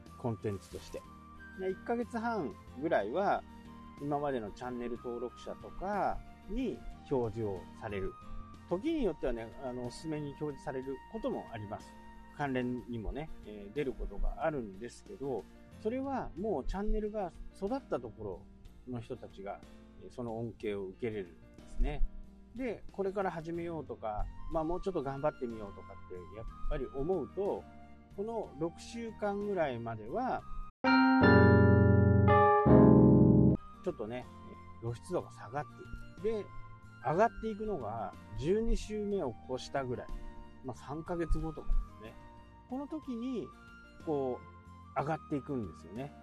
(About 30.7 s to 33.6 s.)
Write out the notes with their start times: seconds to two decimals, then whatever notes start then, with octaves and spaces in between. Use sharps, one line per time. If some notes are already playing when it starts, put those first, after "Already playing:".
30.84 C4 G5 A#5 F6
31.21 F#2 A#2 G3 G#4 F6 A6
32.28 G#4 D5
32.66 D2 G#2 C3 F3 G3 G#3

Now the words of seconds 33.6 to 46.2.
ちょっとね、露出度が下がっていく。で、上がっていくのが12週目を越したぐらい。まあ3ヶ月後とかですね。この時に、こう、上がっていくんですよね。